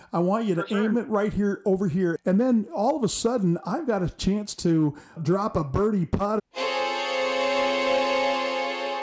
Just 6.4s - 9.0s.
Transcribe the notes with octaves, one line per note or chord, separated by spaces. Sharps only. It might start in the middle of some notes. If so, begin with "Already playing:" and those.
C4 F4 G#4 A4 C5 C#5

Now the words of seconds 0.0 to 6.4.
I want you to sure. aim it right here over here. And then all of a sudden, I've got a chance to drop a birdie putt